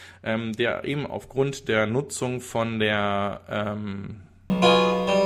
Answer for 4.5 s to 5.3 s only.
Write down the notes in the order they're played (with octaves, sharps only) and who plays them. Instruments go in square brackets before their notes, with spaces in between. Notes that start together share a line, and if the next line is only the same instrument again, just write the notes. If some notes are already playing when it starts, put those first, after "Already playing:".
Already playing: [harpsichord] B1
B2 F4 G#4
G3